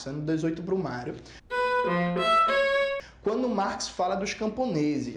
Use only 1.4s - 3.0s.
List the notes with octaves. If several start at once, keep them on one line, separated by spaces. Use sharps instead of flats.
B4
F3
E5
C#5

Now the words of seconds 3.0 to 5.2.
quando Marx fala dos camponeses.